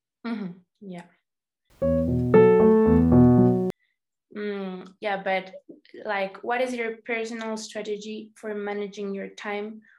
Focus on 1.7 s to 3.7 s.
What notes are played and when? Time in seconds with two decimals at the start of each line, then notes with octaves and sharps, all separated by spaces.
1.82 E2 C#5
2.08 B2
2.34 F#3 A4
2.60 A3
2.86 E2
3.12 B2
3.38 F#3